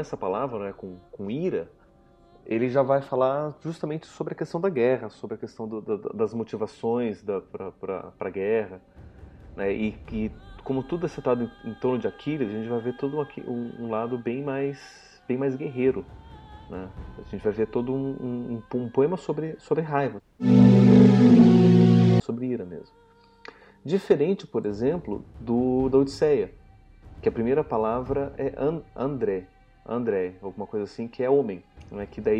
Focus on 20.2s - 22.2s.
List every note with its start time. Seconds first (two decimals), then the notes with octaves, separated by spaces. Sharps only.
20.39 B2 G3 B3 A4
20.81 G#4
21.21 A#2 F3 A#3 F#4
21.63 F#4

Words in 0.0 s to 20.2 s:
essa palavra, né, com, com ira, ele já vai falar justamente sobre a questão da guerra, sobre a questão do, do, das motivações para a guerra. Né? E, e, como tudo é setado em, em, torno de Aquiles, a gente vai ver todo um, um lado bem mais, bem mais guerreiro. Né? A gente vai ver todo um, um, um, poema sobre, sobre raiva,